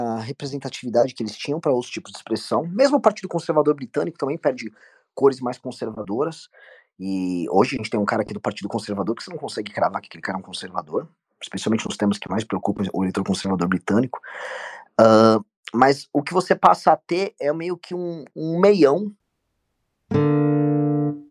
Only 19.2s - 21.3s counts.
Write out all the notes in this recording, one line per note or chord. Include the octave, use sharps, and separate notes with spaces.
D3 A#3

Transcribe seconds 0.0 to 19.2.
a representatividade que eles tinham para outros tipos de expressão. Mesmo o Partido Conservador Britânico também perde cores mais conservadoras. E hoje a gente tem um cara aqui do Partido Conservador que você não consegue cravar que aquele cara é um conservador, especialmente nos temas que mais preocupam o eleitor conservador britânico. Uh, mas o que você passa a ter é meio que um, um meião